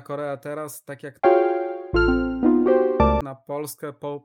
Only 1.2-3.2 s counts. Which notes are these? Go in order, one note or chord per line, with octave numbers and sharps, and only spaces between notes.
F4 F#4 G#4 C#5 F5 G5
A1 F4 A4 F6
C4
B3 D#4 F4
F#4 G4 C5
C#2 A3 A#4 D5 A5 D6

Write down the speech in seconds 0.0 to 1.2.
Koreę teraz tak jak